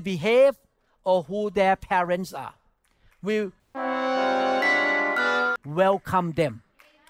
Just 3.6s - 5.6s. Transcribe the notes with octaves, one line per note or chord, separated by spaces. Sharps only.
C4 E4 C#5 F#5
G3 G#3 F4
D4 B6
B3 F#4 G#4 D5 F6 F#6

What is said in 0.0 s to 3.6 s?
behave or who their parents are. We